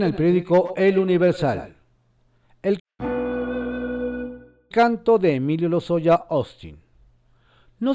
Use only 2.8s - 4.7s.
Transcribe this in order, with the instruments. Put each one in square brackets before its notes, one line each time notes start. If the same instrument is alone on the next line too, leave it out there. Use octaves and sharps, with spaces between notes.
[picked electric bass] B1 B3 D4 [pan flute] B4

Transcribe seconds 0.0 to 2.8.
el periódico El Universal. El